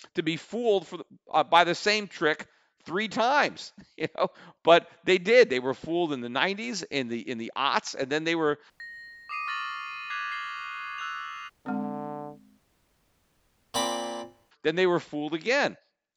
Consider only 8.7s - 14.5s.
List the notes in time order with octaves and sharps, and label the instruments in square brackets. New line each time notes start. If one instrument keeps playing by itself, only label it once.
[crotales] A#6
D6 D#6 C7 D#7
C#6 F6 A6 A#6 F#7
D6 F#6 G#6 B6 C7 F7
A6 C7 F#7 G7
D6 E6 F#6 G#6 F7
[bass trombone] D3 [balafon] G#3 C4
[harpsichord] A#2 C4 B5 D6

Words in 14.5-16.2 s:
then they were fooled again.